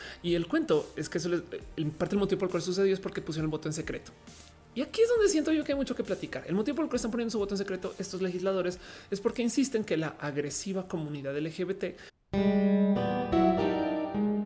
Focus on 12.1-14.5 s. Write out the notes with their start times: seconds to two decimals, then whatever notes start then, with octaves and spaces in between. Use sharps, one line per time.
12.34 G3 G#3
12.95 E2 A#2 B3 D5 G5
13.32 F#3 E4 F#4 E5
13.57 D4 D#4 G4 A#4 D5
14.14 G#3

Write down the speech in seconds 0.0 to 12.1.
Y el cuento es que eso les, parte del motivo por el cual sucedió es porque pusieron el voto en secreto. Y aquí es donde siento yo que hay mucho que platicar. El motivo por el cual están poniendo su voto en secreto estos legisladores es porque insisten que la agresiva comunidad LGBT